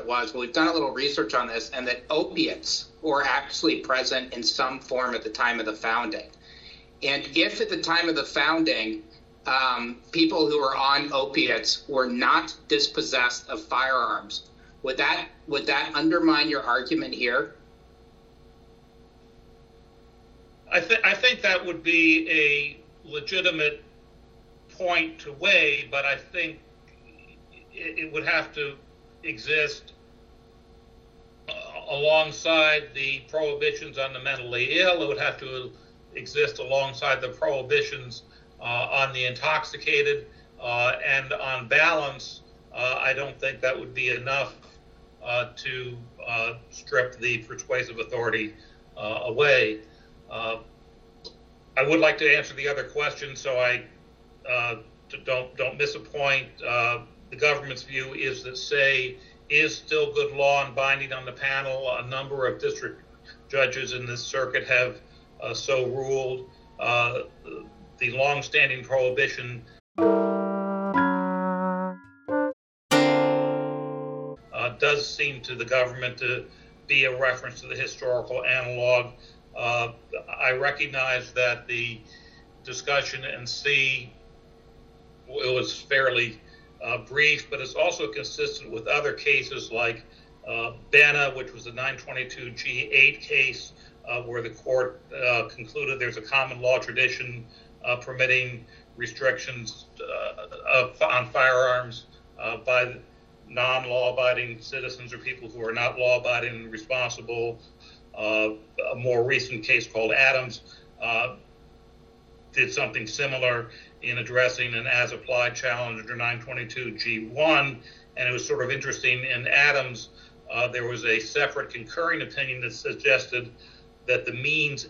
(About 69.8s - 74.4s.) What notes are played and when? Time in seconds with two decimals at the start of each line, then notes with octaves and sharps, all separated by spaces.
69.98 G3 E4 A4 A#4 E5
70.94 F#3 C#4 B5 F6 G#6
72.28 D4 C5
72.91 D3 C4 D4 F4 A#4